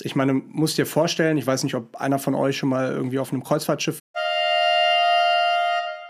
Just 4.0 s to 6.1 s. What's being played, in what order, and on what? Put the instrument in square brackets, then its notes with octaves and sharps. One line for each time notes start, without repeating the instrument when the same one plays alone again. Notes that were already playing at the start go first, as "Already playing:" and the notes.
[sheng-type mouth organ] D#5 F5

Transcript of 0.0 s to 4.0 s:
ich meine, muss dir vorstellen, ich weiß nicht, ob einer von euch schon mal irgendwie auf einem Kreuzfahrtschiff